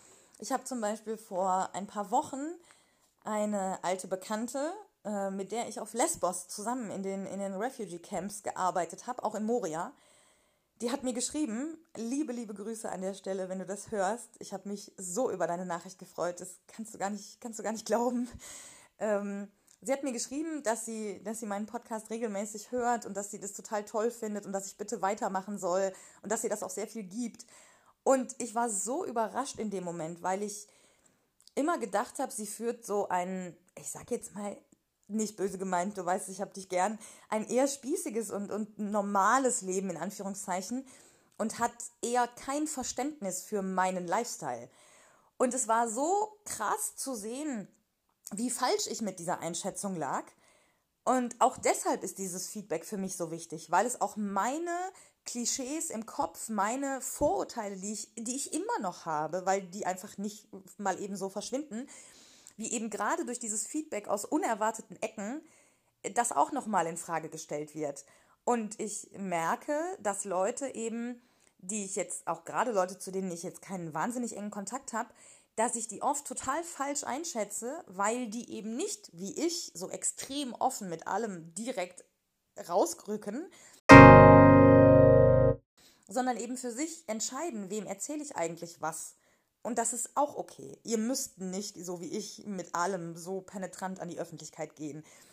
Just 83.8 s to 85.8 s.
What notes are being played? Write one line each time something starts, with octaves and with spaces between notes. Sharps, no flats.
G1 B2 C#4 A#4 C5 D#5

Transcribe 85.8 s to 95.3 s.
sondern eben für sich entscheiden, wem erzähle ich eigentlich was und das ist auch okay. Ihr müsst nicht, so wie ich, mit allem so penetrant an die Öffentlichkeit gehen.